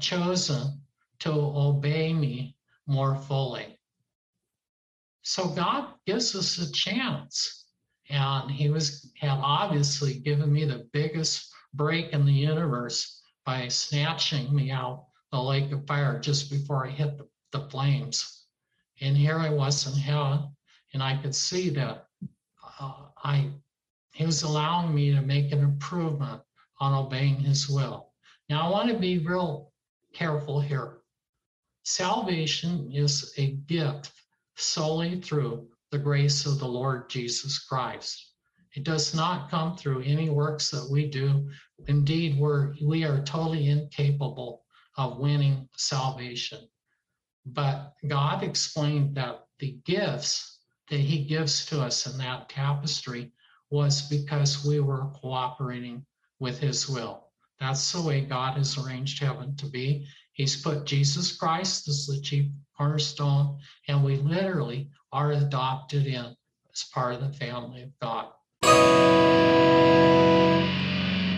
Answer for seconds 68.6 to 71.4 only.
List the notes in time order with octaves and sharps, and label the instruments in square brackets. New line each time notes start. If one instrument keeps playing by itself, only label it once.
[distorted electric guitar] C#2 F#2 [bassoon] B2 [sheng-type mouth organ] E4 [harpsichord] C#5 D#5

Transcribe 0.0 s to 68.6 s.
chosen to obey me more fully. So God gives us a chance. And he was had obviously given me the biggest break in the universe by snatching me out the lake of fire just before I hit the, the flames. And here I was in heaven, and I could see that uh, I he was allowing me to make an improvement on obeying his will. Now I want to be real careful here. Salvation is a gift solely through the grace of the Lord Jesus Christ. It does not come through any works that we do. Indeed, we're, we are totally incapable of winning salvation. But God explained that the gifts that He gives to us in that tapestry was because we were cooperating with His will. That's the way God has arranged heaven to be. He's put Jesus Christ as the chief cornerstone, and we literally are adopted in as part of the family of God.